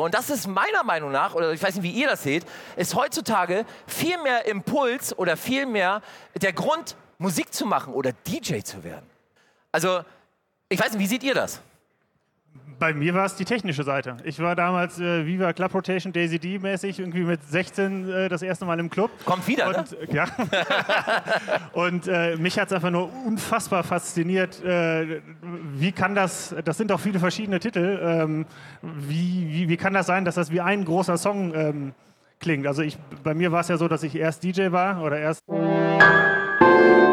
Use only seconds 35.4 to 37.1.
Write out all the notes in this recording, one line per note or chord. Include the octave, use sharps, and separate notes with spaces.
E3 G3
D6 G6 G#6
D3 A3 B3 F4 F#4 C5 A5